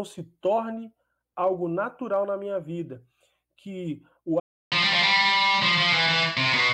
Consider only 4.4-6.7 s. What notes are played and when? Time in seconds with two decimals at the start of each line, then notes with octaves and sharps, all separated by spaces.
4.72 F3
4.82 G3
4.92 F3
5.02 G3
5.63 F3
5.78 F3
5.93 E3
6.08 E3
6.37 C3
6.53 B2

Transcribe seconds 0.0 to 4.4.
se torne algo natural na minha vida, que o